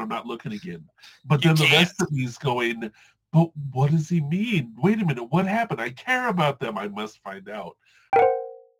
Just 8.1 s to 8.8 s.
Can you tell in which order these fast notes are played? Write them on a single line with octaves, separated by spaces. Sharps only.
G5 A#4 F#5 C5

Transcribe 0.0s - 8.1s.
I'm not looking again. But then the rest of me's going, but what does he mean? Wait a minute, what happened? I care about them. I must find out.